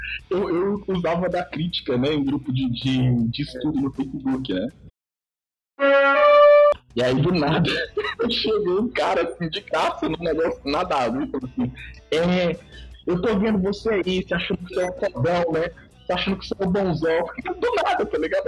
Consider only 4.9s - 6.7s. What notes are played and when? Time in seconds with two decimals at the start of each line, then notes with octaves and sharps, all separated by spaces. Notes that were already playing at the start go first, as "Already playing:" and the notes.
5.80 C#4
6.15 D5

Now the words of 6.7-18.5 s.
E aí, do nada, chegou um cara assim, de graça, num negócio nada a ver, assim, é, eu tô vendo você aí, você achando que você é um fodão, né? Você achando que você é um bonzão. Do nada, tá ligado?